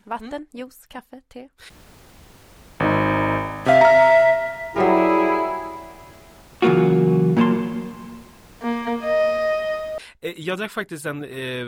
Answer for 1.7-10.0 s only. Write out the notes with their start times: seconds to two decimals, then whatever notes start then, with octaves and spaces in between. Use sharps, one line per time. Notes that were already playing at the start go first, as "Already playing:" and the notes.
2.80 G#1 D#4
3.66 C3 E5 F5
3.81 A#5 F6
4.76 F#3 G3 E4 G#4 A#4
6.62 C#3 E3 F#3 A#3 F4 F#4
7.37 A#2 F#3 A#3 A4 A5 C6
8.62 A#3
9.04 D#5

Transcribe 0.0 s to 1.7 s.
Vatten, juice, kaffe, te.